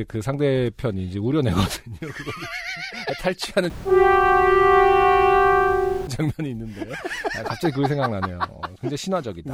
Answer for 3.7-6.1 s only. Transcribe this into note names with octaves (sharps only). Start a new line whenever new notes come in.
F#4 G4